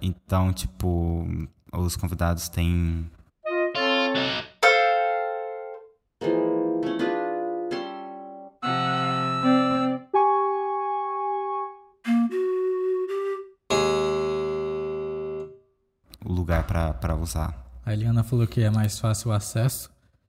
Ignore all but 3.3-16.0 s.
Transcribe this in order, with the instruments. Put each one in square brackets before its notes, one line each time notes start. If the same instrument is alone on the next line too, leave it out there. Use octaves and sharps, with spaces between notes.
[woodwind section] F4 D#5
[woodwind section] C4 A4 C#5 [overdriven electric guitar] F4
[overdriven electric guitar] F#3 D#4
[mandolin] A4 C5 F5 G5
[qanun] E3 F3 G#3 A#3
A3 C#4
D4 F4 G#4 B4
G3 C#4 A4 C6
[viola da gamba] C3 F3 [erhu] F#5 [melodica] E6
[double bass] C4 [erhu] D5
[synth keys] G4 G#5 C#6
[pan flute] A#3
F#4
G4
[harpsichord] D#2 G#3 G#4